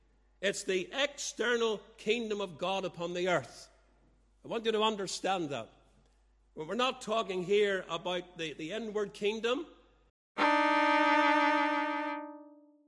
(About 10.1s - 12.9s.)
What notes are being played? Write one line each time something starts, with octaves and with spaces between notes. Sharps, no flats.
D4 D#4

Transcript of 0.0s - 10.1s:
It's the external kingdom of God upon the earth. I want you to understand that. We're not talking here about the, the inward kingdom.